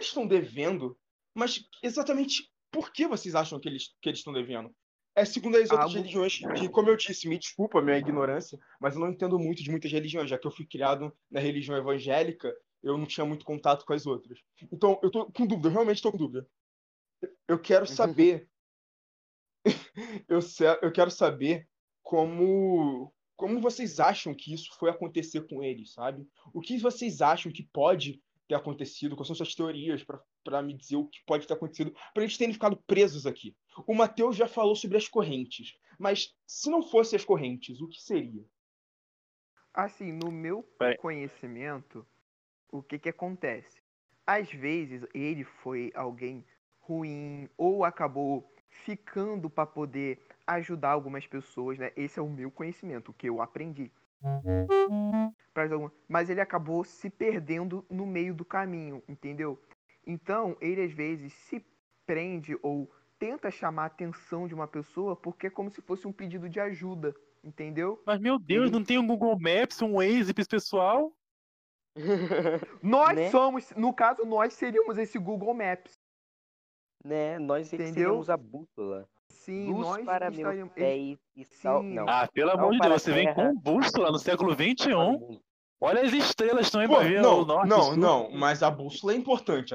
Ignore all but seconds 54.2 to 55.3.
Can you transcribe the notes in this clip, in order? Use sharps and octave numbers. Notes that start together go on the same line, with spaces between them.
C#3
F#2
G4
G#3
A3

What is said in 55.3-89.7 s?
Alguma- Mas ele acabou se perdendo no meio do caminho, entendeu? Então, ele às vezes se prende ou tenta chamar a atenção de uma pessoa porque é como se fosse um pedido de ajuda, entendeu? Mas, meu Deus, não tem um Google Maps, um Waze pra esse pessoal? Nós Né? somos, no caso, nós seríamos esse Google Maps. né? Nós Entendeu? seríamos a bússola. Sim, Luz nós para meus estaríamos. pés e sal. Sim. Não. Ah, pelo amor de Deus, você a vem terra. com bússola no século XXI. Olha as estrelas também Pô, pra ver o não, norte. não, sul. não, mas a bússola é importante